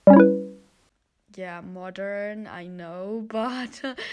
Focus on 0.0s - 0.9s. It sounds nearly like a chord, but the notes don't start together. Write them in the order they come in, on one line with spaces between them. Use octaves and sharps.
G3 C#4 C#5 E4 B4